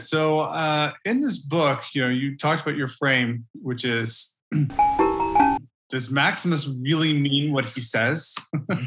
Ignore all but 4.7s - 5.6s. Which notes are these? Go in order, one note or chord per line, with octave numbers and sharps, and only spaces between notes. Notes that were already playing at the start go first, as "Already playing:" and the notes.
Already playing: C#4
G#5
E4 G4 A#4 A5
A#5
G#5
C#4 A5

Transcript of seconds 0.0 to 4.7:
So uh, in this book, you know, you talked about your frame, which is